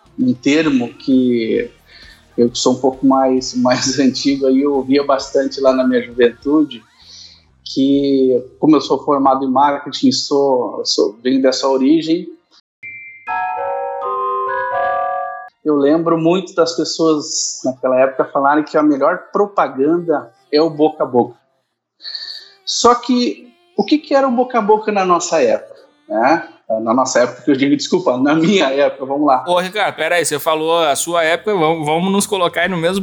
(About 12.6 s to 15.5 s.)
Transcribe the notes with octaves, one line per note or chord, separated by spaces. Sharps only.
C7 D7
F#5 A5 A#5 E6 G#6 D#7
B4 C#5 G5 A#5
G4 B4 C6 D#6
C5 B5 F#6 G#6
C#5 F5 F#5 D6 G#6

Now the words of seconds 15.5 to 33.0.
eu lembro muito das pessoas naquela época falarem que a melhor propaganda é o boca a boca. Só que o que, que era o boca a boca na nossa época? Né? Na nossa época, eu digo, desculpa, na minha época, vamos lá. Ô, Ricardo, peraí, você falou a sua época, vamos, vamos nos colocar aí no mesmo